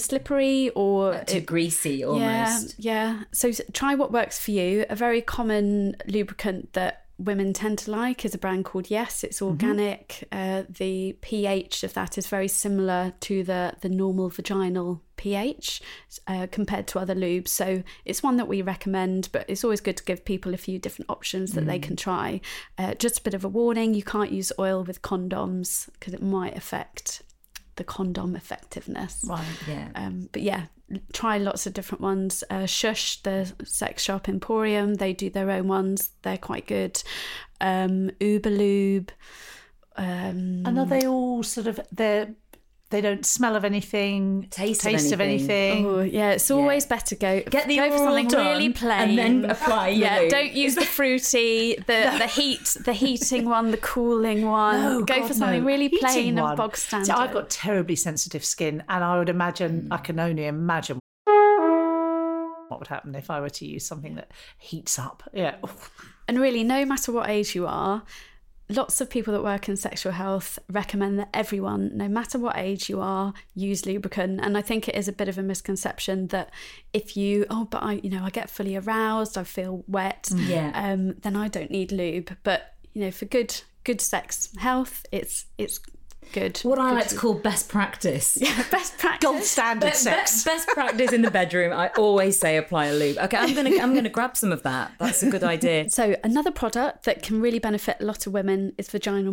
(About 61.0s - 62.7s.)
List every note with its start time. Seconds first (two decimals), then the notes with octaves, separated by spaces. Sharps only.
61.27 G#4
61.59 E4